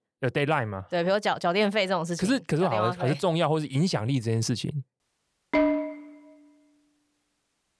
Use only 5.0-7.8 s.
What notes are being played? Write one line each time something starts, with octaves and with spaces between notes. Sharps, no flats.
D4 D#5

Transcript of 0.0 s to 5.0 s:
有 deadline 嘛？对，比如缴缴电费这种事情。可是可是好像还是重要，或是影响力这件事情，